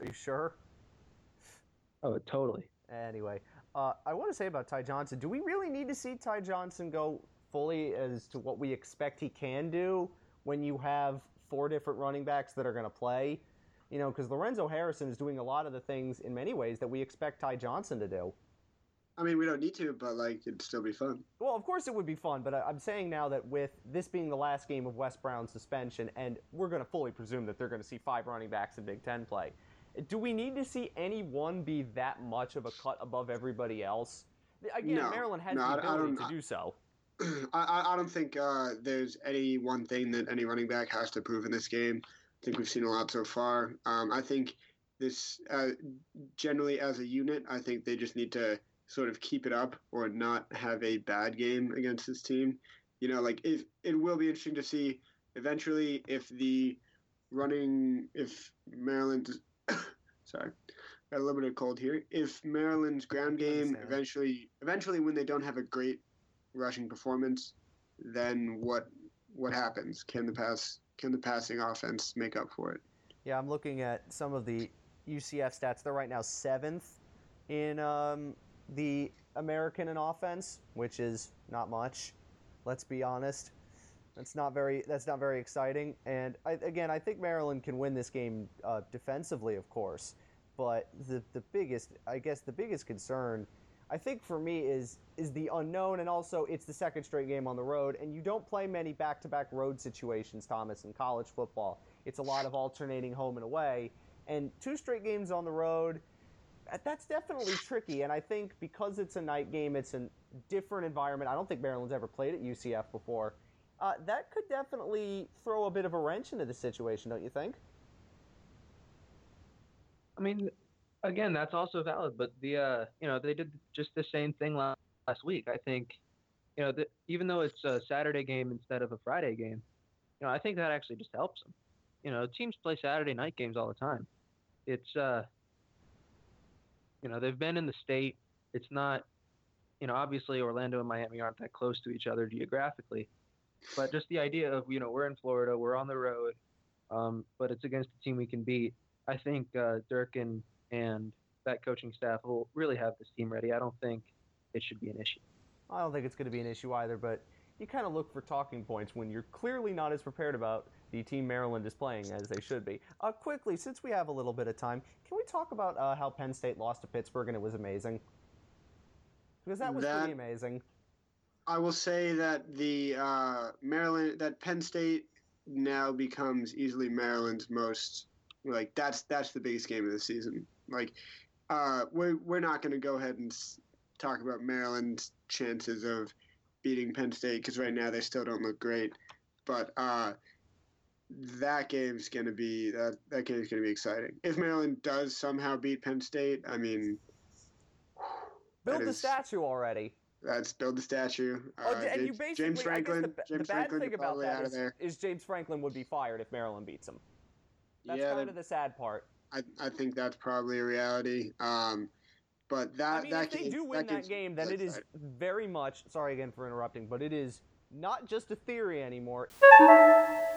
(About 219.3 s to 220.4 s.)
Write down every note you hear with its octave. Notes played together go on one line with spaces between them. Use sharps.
C#5
A5
D#4
E5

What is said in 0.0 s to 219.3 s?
Are you sure? oh totally Anyway, uh, I want to say about Ty Johnson. Do we really need to see Ty Johnson go fully as to what we expect he can do when you have four different running backs that are going to play? You know, because Lorenzo Harrison is doing a lot of the things in many ways that we expect Ty Johnson to do. I mean, we don't need to, but like it'd still be fun. Well, of course it would be fun, but I- I'm saying now that with this being the last game of Wes Brown's suspension, and we're going to fully presume that they're going to see five running backs in Big Ten play, do we need to see any one be that much of a cut above everybody else? Again, No. Maryland has No, the ability don't- to do so. I, I, I don't think uh, there's any one thing that any running back has to prove in this game. I think we've seen a lot so far. Um, I think this, uh, generally as a unit, I think they just need to sort of keep it up or not have a bad game against this team. You know, like if it will be interesting to see eventually if the running, if Maryland, sorry, got a little bit of cold here. If Maryland's ground game eventually, eventually when they don't have a great rushing performance, then what what happens? Can the pass can the passing offense make up for it? Yeah, I'm looking at some of the UCF stats. They're right now seventh in um, the American in offense, which is not much. Let's be honest. That's not very. That's not very exciting. And I, again, I think Maryland can win this game uh, defensively, of course. But the the biggest, I guess, the biggest concern, I think for me is is the unknown, and also it's the second straight game on the road, and you don't play many back-to-back road situations, Thomas, in college football. It's a lot of alternating home and away, and two straight games on the road. That- That's definitely tricky, and I think because it's a night game, it's a different environment. I don't think Maryland's ever played at UCF before. Uh, that could definitely throw a bit of a wrench into the situation, don't you think? I mean again that's also valid but the uh you know they did just the same thing last, last week I think you know the, even though it's a Saturday game instead of a Friday game you know I think that actually just helps them you know teams play Saturday night games all the time it's uh you know they've been in the state it's not you know obviously Orlando and Miami aren't that close to each other geographically but just the idea of you know we're in Florida we're on the road um, but it's against a team we can beat I think uh, Durkin and that coaching staff will really have this team ready. I don't think it should be an issue. I don't think it's going to be an issue either, but you kind of look for talking points when you're clearly not as prepared about the team Maryland is playing as they should be. Uh, quickly, since we have a little bit of time, can we talk about uh, how Penn State lost to Pittsburgh and it was amazing? Because that was That- pretty amazing. I will say that the uh, Maryland that Penn State now becomes easily Maryland's most like that's that's the biggest game of the season. Like uh, we're we're not going to go ahead and talk about Maryland's chances of beating Penn State because right now they still don't look great, but uh, that game's going to be that that game's going to be exciting. If Maryland does somehow beat Penn State, I mean. Build the is- statue already. Let's build the statue. Oh, Uh, and you James- basically, James Franklin. The, James the bad Franklin thing about that of is, James Franklin would be fired if Maryland beats him. That's yeah, kind of the sad part. I, I think that's probably a reality. Um, but that I mean, that if they game- do win that, game's game, then it is very much. Sorry again for interrupting, but it is not just a theory anymore.